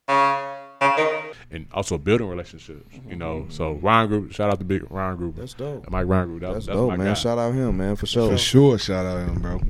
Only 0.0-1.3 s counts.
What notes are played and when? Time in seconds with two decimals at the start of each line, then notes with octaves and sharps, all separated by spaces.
0.08 C#3
0.81 C#3
0.97 D#3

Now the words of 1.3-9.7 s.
and also building relationships. You know, so Reingruber, shout out to Big Reingruber. That's dope. Mike Reingruber. That, That's, that's, dope, my man. guy. Shout out him, man, for sure. For sure, shout out him, bro.